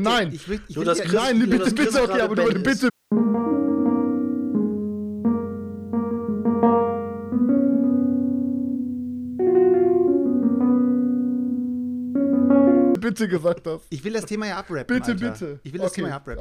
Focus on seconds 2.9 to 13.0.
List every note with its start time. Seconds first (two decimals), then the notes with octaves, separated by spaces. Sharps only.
3.12 G#3
3.17 A#3
3.34 A#3
3.46 D#4
3.51 C#4
3.68 A#3
3.79 B3
3.86 A#3
4.55 G#3
5.25 A#3
5.93 A#3
6.11 A#3
6.29 G#3
6.45 A#3
6.63 A#3
7.32 B3
7.49 C#4
7.73 A#3
7.83 B3
9.39 F#4
9.47 F4
9.55 F#4
9.74 F4
10.08 C#4
10.26 B3
10.43 A#3
10.60 B3
12.15 C#4
12.33 B3
12.50 C#4
12.67 F4